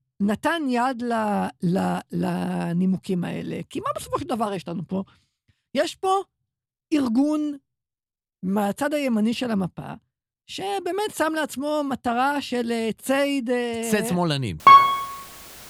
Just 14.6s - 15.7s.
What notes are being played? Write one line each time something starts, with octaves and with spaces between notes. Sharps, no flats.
C#6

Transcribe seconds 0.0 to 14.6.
נתן יד ל, ל, לנימוקים האלה. כי מה בסופו של דבר יש לנו פה? יש פה ארגון מהצד הימני של המפה, שבאמת שם לעצמו מטרה של אה, ציד... אה, צד שמאלנים.